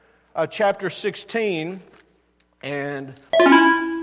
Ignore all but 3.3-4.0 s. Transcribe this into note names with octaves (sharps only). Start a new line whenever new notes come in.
E5
F4
C#4
E4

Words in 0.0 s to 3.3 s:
uh, chapter 16. And